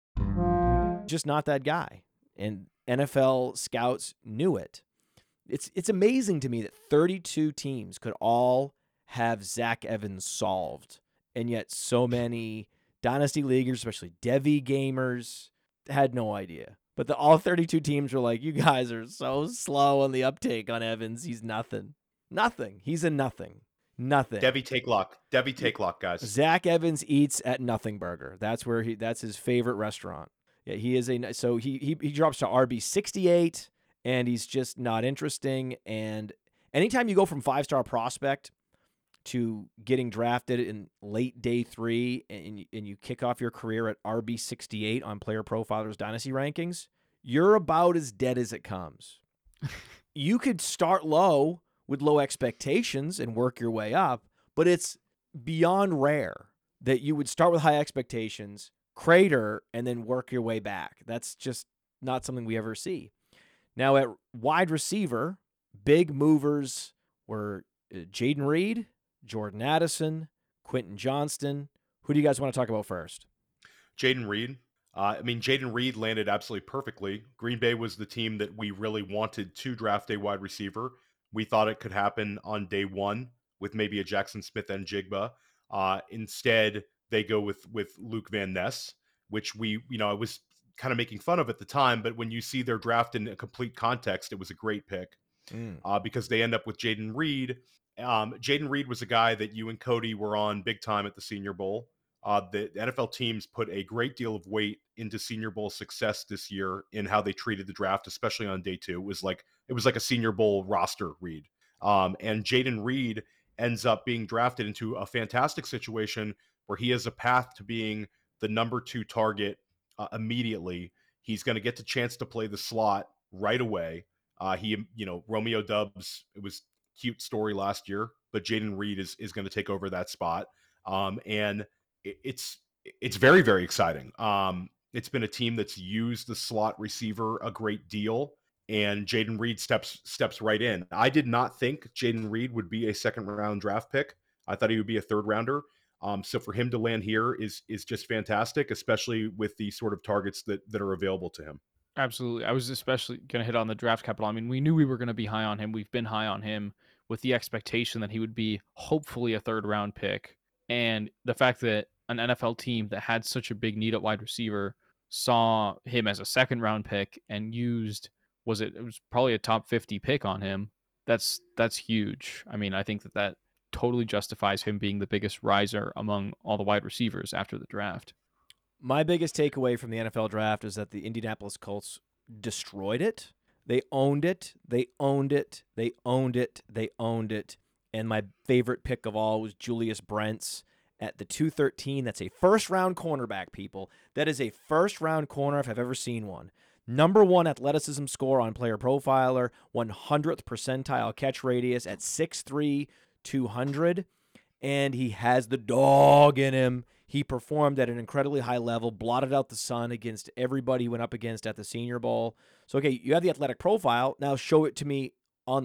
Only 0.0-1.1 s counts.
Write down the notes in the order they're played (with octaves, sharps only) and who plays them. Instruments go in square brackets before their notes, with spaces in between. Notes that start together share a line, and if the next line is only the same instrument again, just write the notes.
[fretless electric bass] A1 G2
[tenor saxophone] F3
[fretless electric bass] A#1 B2
G#3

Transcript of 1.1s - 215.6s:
just not that guy. And NFL scouts knew it. It's it's amazing to me that 32 teams could all have Zach Evans solved. And yet so many dynasty leaguers, especially Devy gamers, had no idea. But the all 32 teams were like, "You guys are so slow on the uptake on Evans. He's nothing. Nothing. He's a nothing. Nothing." Devy take lock. Devy take lock, guys. Zach Evans eats at Nothing Burger. That's where he. That's his favorite restaurant. Yeah, he is a. So he he he drops to RB 68, and he's just not interesting. And anytime you go from five star prospect to getting drafted in late day three and, and you kick off your career at RB 68 on Player Profiler's Dynasty rankings, you're about as dead as it comes. you could start low with low expectations and work your way up, but it's beyond rare that you would start with high expectations, crater, and then work your way back. That's just not something we ever see. Now, at wide receiver, big movers were Jayden Reed, Jordan Addison, Quentin Johnston. Who do you guys want to talk about first? Jayden Reed. Uh, I mean, Jayden Reed landed absolutely perfectly. Green Bay was the team that we really wanted to draft a wide receiver. We thought it could happen on day one with maybe a Jaxon Smith-Njigba. Uh, instead, they go with with Luke Van Ness, which we, you know, I was kind of making fun of at the time, but when you see their draft in a complete context, it was a great pick Mm. uh, because they end up with Jayden Reed. Um, Jayden Reed was a guy that you and Cody were on big time at the Senior Bowl. Uh, the NFL teams put a great deal of weight into Senior Bowl success this year in how they treated the draft, especially on day two. It was like it was like a Senior Bowl roster read. Um, and Jayden Reed ends up being drafted into a fantastic situation where he has a path to being the number two target uh, immediately. He's going to get the chance to play the slot right away. Uh, he, you know, Romeo Doubs. It was cute story last year, but Jayden Reed is is going to take over that spot. Um, and it, it's it's very very exciting. Um, it's been a team that's used the slot receiver a great deal, and Jayden Reed steps steps right in. I did not think Jayden Reed would be a second round draft pick. I thought he would be a third rounder. Um, so for him to land here is is just fantastic, especially with the sort of targets that that are available to him. Absolutely. I was especially going to hit on the draft capital. I mean, we knew we were going to be high on him. We've been high on him with the expectation that he would be hopefully a third round pick. And the fact that an NFL team that had such a big need at wide receiver saw him as a second round pick and used was it it was probably a top 50 pick on him. That's that's huge. I mean, I think that that totally justifies him being the biggest riser among all the wide receivers after the draft. My biggest takeaway from the NFL draft is that the Indianapolis Colts destroyed it. They owned it. They owned it. They owned it. They owned it. And my favorite pick of all was Julius Brents at the 213. That's a first round cornerback, people. That is a first round corner if I've ever seen one. Number one athleticism score on Player Profiler, 100th percentile catch radius at 6'3, 200. And he has the dog in him. He performed at an incredibly high level, blotted out the sun against everybody he went up against at the Senior Bowl. So, okay, you have the athletic profile. Now show it to me on